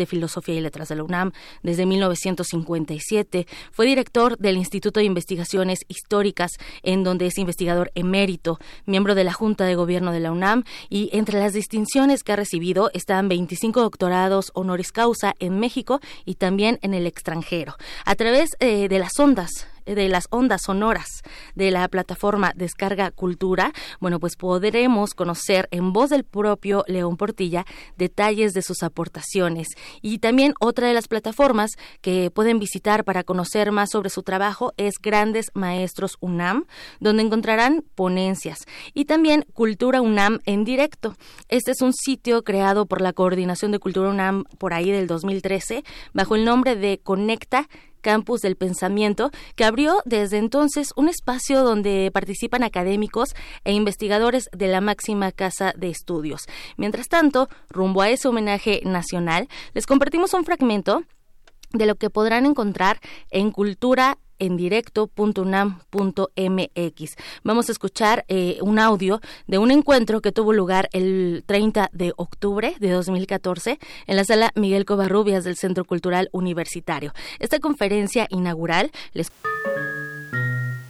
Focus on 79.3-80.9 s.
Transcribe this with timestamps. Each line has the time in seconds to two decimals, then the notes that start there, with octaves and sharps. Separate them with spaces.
79.44 A4 D#6 A6
79.65 G#3 C#5
79.76 D3 G#6
80.33 B2 F6 A#6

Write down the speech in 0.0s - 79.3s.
de Filosofía y Letras de la UNAM desde 1957. Fue director del Instituto de Investigaciones Históricas, en donde es investigador emérito miembro de la Junta de Gobierno de la UNAM y entre las distinciones que ha recibido están 25 doctorados honoris causa en México y también en el extranjero. A través eh, de las ondas de las ondas sonoras de la plataforma Descarga Cultura, bueno, pues podremos conocer en voz del propio León Portilla detalles de sus aportaciones. Y también otra de las plataformas que pueden visitar para conocer más sobre su trabajo es Grandes Maestros UNAM, donde encontrarán ponencias y también Cultura UNAM en directo. Este es un sitio creado por la Coordinación de Cultura UNAM por ahí del 2013 bajo el nombre de Conecta Campus del Pensamiento, que abrió desde entonces un espacio donde participan académicos e investigadores de la máxima casa de estudios. Mientras tanto, rumbo a ese homenaje nacional, les compartimos un fragmento de lo que podrán encontrar en Cultura en directo.unam.mx. Vamos a escuchar eh, un audio de un encuentro que tuvo lugar el 30 de octubre de 2014 en la sala Miguel Covarrubias del Centro Cultural Universitario. Esta conferencia inaugural, les